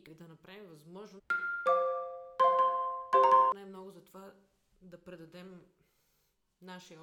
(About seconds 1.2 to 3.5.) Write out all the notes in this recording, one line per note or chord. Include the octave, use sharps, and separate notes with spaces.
F6
C5 F5 D6
C5 F5 C6
C6
G4 C5 F5 C6
A#5
C6